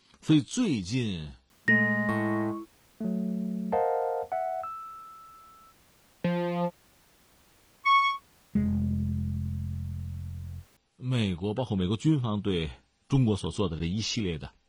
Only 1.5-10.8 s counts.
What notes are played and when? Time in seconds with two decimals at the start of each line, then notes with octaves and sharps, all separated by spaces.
1.68 A#2 G#3 A3 A#6
2.09 A2 C#6
3.01 F#3 A3
3.72 A#4 C5 D#5 F5 F#5 A5
4.32 E5 F#5
4.63 E6
6.24 F3
7.85 C#6
8.55 F1 G#3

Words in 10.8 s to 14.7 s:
美国包括美国军方对中国所做的这一系列的